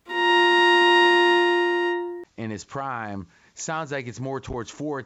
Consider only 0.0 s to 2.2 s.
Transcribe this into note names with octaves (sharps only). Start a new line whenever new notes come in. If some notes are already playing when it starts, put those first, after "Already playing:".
F4 A#5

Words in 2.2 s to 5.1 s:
in his prime. Sounds like it's more towards four at